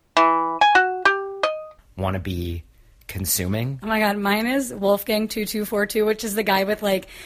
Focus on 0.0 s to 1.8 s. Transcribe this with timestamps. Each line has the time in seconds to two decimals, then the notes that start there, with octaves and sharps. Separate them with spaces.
0.17 E3
0.61 G#5
0.75 F#4
1.05 G4
1.43 D#5